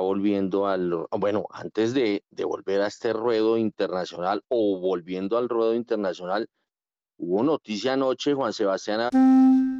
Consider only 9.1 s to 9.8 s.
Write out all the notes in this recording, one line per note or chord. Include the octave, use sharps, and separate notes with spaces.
C4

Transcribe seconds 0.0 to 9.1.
volviendo al, bueno, antes de, de volver a este ruedo internacional o volviendo al ruedo internacional, hubo noticia anoche, Juan Sebastián, a